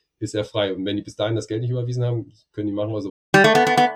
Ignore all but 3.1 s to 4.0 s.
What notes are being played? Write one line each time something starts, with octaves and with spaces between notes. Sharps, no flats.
G3
A3
B3
B3
B3